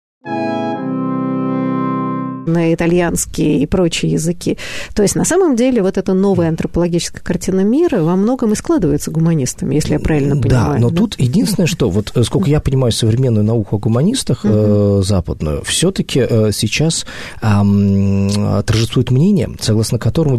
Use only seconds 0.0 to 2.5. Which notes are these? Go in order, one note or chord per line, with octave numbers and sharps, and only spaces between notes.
A2 C#3 B3 E4 G#5
C3 E3 G3 C4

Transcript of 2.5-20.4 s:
на итальянский и прочие прочие языки. То есть, на самом деле, вот эта новая антропологическая картина мира во многом и складывается гуманистами, если я правильно понимаю. Да, но да? тут единственное, что, вот э, сколько я понимаю современную науку о гуманистах э, западную, все-таки э, сейчас э, торжествует мнение, согласно которому